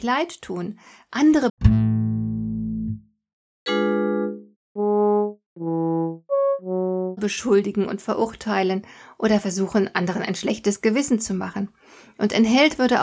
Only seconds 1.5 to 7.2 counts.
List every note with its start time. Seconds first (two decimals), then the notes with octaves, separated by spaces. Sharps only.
1.61 A1 A2
3.66 G#3 D4 F4 G#4 B4
4.77 G#3
5.59 E3
6.30 C#5
6.62 F#3